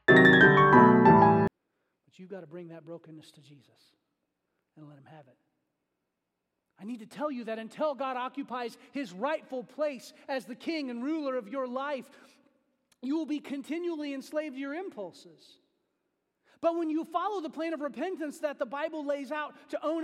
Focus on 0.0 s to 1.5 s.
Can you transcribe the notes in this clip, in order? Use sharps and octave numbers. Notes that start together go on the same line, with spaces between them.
C3 D#3 F#3 A6
A#6
A6
G#6
D3 G3 G6
C#6
B2 F#3 A3 B5
A2 E3 G3 A5
G#5